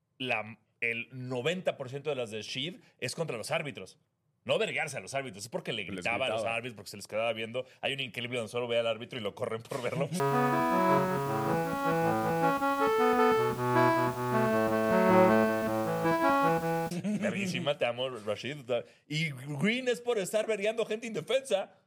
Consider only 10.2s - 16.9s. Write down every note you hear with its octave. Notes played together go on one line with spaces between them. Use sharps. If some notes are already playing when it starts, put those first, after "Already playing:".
Already playing: C#3
B3
E4
F#3
C#3
C#3
A2
E3
C#4
E3
A2
E3
C#4
C#4
A4
B3
A4
B2
B2
E4
B2
B2
A3
A2
A3
F#3
A2
A3
A2
A2
E3
E4
C#4
E3
E3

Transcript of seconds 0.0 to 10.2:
la, el 90% de las de Rashid es contra los árbitros. No vergarse a los árbitros, es porque le gritaba, a los árbitros, porque se les quedaba viendo. Hay un increíble donde solo ve al árbitro y lo corren por verlo.